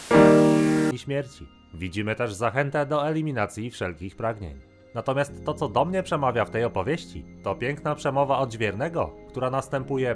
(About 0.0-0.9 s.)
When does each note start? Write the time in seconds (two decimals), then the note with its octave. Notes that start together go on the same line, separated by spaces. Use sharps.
0.11 D#3 G3 A#3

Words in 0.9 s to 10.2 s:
i śmierci. Widzimy też zachętę do eliminacji wszelkich pragnień. Natomiast to, co do mnie przemawia w tej opowieści, to piękna przemowa odźwiernego, która następuje